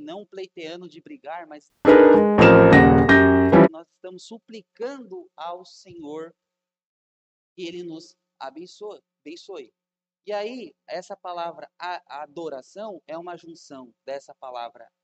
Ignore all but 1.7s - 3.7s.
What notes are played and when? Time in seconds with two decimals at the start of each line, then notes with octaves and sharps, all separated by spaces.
1.85 D4 D#4 G#4 A#4 B4
2.14 G#3
2.38 A1 F3 C4 A#4 F6 E7
2.71 D#1 A#2 C#3 F#5 A#6
3.08 F#2 G4 G6 A#6
3.52 E3 F3 G3 C#4 E4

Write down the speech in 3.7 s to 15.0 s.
nós estamos suplicando ao Senhor e ele nos abençoe. abençoe. E aí, essa palavra adoração é uma junção dessa palavra,